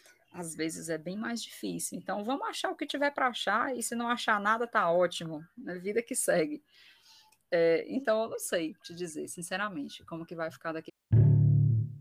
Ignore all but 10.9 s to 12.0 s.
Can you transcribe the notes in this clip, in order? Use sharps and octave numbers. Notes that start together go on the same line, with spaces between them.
A2 D3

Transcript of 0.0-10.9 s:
às vezes é bem mais difícil. Então vamos achar o que tiver para achar e se não achar nada tá ótimo, na vida que segue. É, então, eu não sei te dizer, sinceramente, como que vai ficar daqui